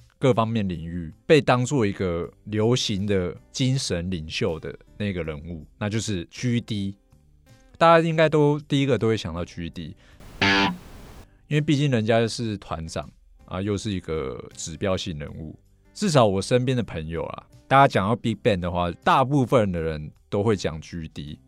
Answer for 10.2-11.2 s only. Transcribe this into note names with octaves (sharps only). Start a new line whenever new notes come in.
G2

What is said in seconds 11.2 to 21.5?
因为毕竟人家是团长啊，又是一个指标性人物。至少我身边的朋友啊，大家讲到 Big Bang 的话，大部分的人都会讲 G D。